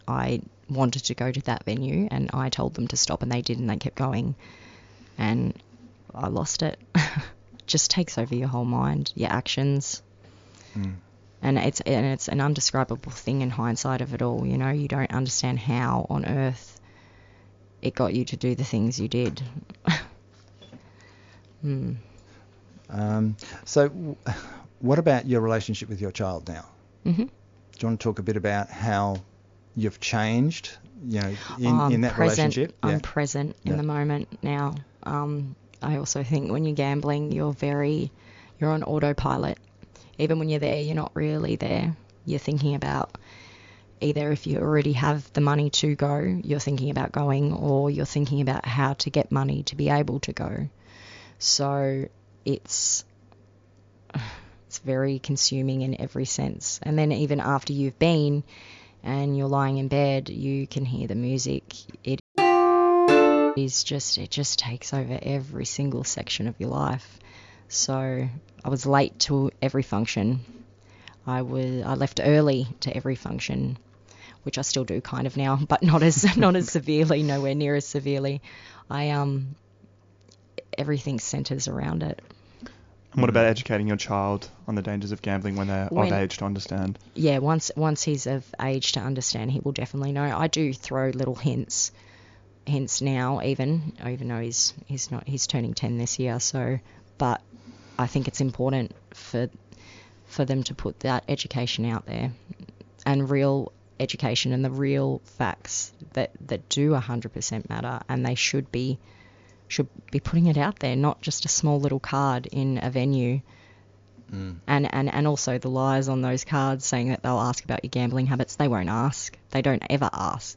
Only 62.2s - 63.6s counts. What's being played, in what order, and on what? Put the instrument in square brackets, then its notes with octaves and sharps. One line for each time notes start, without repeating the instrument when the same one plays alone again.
[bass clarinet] F4 [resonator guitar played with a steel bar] G4
[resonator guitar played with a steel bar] D4 A4